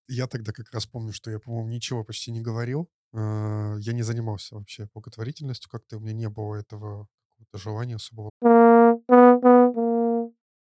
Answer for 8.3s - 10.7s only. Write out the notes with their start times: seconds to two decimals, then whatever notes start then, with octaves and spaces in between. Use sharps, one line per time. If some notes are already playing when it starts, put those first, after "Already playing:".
8.44 A#3
9.10 B3
9.44 B3
9.77 A#3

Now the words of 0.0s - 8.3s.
Я тогда как раз помню, что я, по-моему, ничего почти не говорил. Э, Я не занимался вообще благотворительностью, как-то у меня не было этого какого-то желания, особого